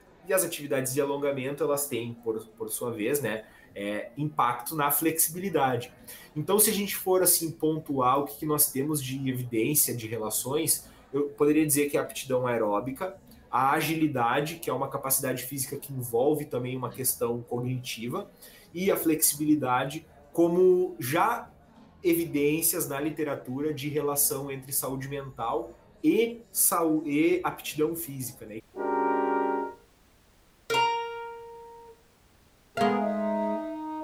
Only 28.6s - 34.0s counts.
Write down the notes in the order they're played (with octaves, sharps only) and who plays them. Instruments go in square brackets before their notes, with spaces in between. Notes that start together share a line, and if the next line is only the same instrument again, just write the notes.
[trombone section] G#3 C#4 D4 F#4 G4 A#4
[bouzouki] A#4 A#5
[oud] G#3 F5 [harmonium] B3 G#4 A#4
[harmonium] D#4 [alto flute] E5